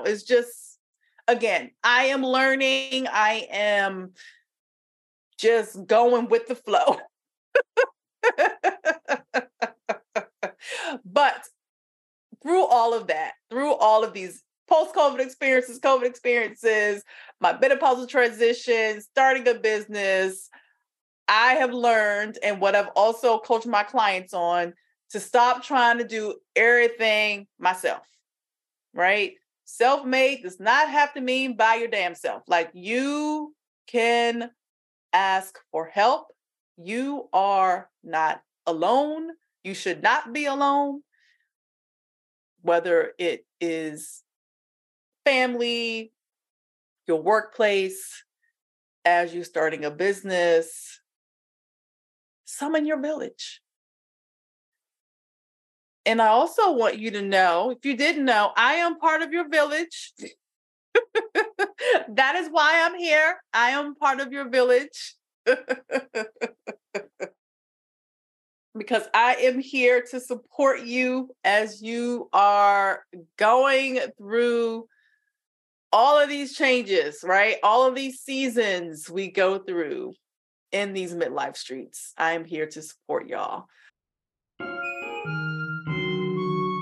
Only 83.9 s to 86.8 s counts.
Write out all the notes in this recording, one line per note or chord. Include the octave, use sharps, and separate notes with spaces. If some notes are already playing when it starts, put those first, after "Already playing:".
F4 C#5 F5 F6
D#7
G4 G#4 A#4
D#3 F6
D3 D#3 F#3 C6
C#6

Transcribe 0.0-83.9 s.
It's just again, I am learning. I am just going with the flow. but through all of that, through all of these post COVID experiences, COVID experiences, my menopausal transition, starting a business, I have learned and what I've also coached my clients on to stop trying to do everything myself, right? Self made does not have to mean by your damn self. Like you can ask for help. You are not alone. You should not be alone. Whether it is family, your workplace, as you're starting a business, summon your village. And I also want you to know if you didn't know, I am part of your village. that is why I'm here. I am part of your village. because I am here to support you as you are going through all of these changes, right? All of these seasons we go through in these midlife streets. I am here to support y'all,